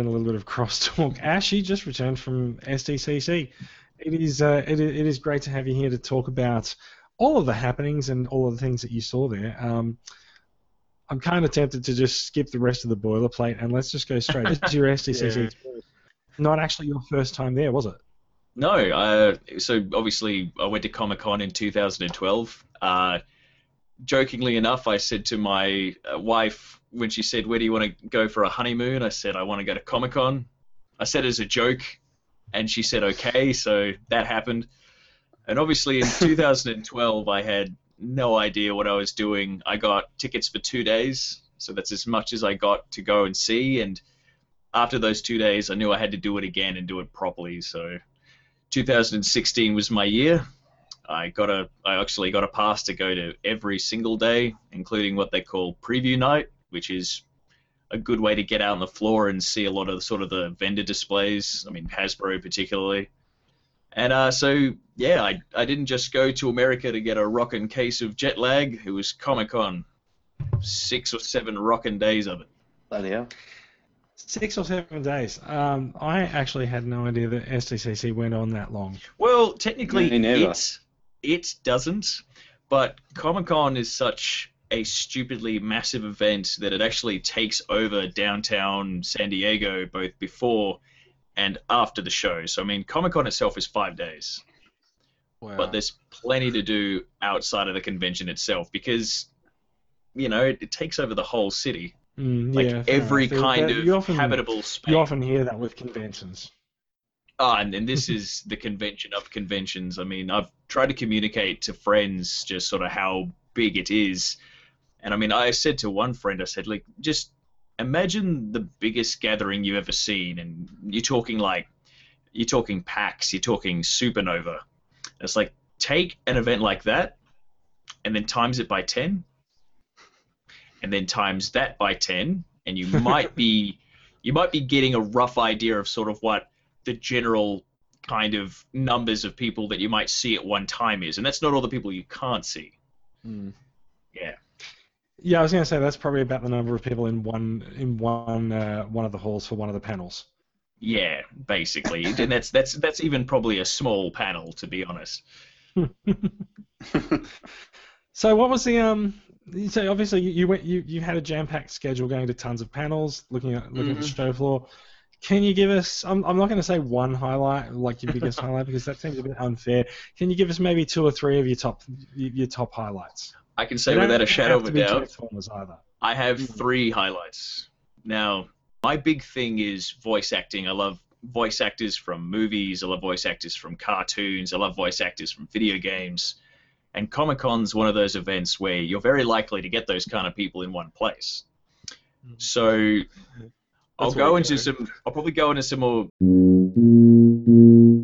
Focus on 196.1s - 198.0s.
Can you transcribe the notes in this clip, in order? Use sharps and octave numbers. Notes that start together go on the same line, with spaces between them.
F#2
A#2
A#2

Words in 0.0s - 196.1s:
in a little bit of crosstalk, Ash, you just returned from SDCC. It is, uh, it, it is great to have you here to talk about all of the happenings and all of the things that you saw there. Um, I'm kind of tempted to just skip the rest of the boilerplate and let's just go straight to your SDCC. Yeah. experience. Not actually your first time there, was it? No, uh, so obviously I went to Comic Con in 2012. Uh, jokingly enough, I said to my uh, wife when she said, "Where do you want to go for a honeymoon?" I said, "I want to go to Comic Con." I said it as a joke, and she said, "Okay." So that happened. And obviously in 2012, I had no idea what I was doing. I got tickets for two days, so that's as much as I got to go and see. And after those two days, I knew I had to do it again and do it properly. So 2016 was my year. I got a I actually got a pass to go to every single day, including what they call preview night, which is a good way to get out on the floor and see a lot of sort of the vendor displays. I mean Hasbro particularly. And uh, so yeah, I, I didn't just go to America to get a rockin' case of jet lag. It was Comic Con, six or seven rockin' days of it. Bloody hell. Six or seven days. Um, I actually had no idea that SDCC went on that long. Well, technically, it it doesn't, but Comic Con is such a stupidly massive event that it actually takes over downtown San Diego both before and after the show. So I mean, Comic Con itself is five days, Wow. but there's plenty to do outside of the convention itself because you know it, it takes over the whole city, Mm, like yeah, every kind of often, habitable space. You often hear that with conventions. Ah, and, and this is the convention of conventions. I mean, I've tried to communicate to friends just sort of how big it is. And I mean, I said to one friend, I said, like, just imagine the biggest gathering you've ever seen, and you're talking like, you're talking PAX, you're talking Supernova. It's like, take an event like that, and then times it by 10, and then times that by 10, and you might be, you might be getting a rough idea of sort of what the general kind of numbers of people that you might see at one time is, and that's not all the people you can't see. Hmm. Yeah. Yeah, I was going to say that's probably about the number of people in one in one uh, one of the halls for one of the panels. Yeah, basically, and that's that's that's even probably a small panel to be honest. So what was the um? So obviously you, you went you, you had a jam packed schedule going to tons of panels, looking at looking at the Mhm. show floor. Can you give us? I'm, I'm not going to say one highlight, like your biggest highlight, because that seems a bit unfair. Can you give us maybe two or three of your top your, your top highlights? I can say without a shadow of a doubt. I have three highlights. Now, my big thing is voice acting. I love voice actors from movies. I love voice actors from cartoons. I love voice actors from video games. And Comic Con's one of those events where you're very likely to get those kind of people in one place. So I'll go into some. I'll probably go into some more